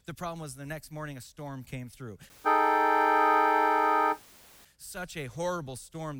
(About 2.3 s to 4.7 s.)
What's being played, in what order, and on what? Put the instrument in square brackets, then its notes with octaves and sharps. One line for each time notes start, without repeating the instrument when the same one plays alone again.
[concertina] D#4 G#4 A4 G5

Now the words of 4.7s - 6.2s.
Such a horrible storm.